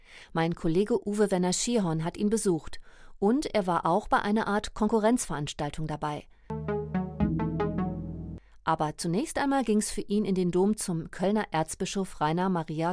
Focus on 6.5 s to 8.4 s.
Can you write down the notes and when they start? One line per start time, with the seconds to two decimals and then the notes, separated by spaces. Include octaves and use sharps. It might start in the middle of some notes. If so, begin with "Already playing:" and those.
Already playing: D#2 A3
6.68 G#3
6.95 F#3
7.20 E1 E2 D#3 G#3
7.39 A3
7.60 G#3
7.78 F#3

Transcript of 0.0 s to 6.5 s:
Mein Kollege Uwe Werner Schierhorn hat ihn besucht und er war auch bei einer Art Konkurrenzveranstaltung dabei.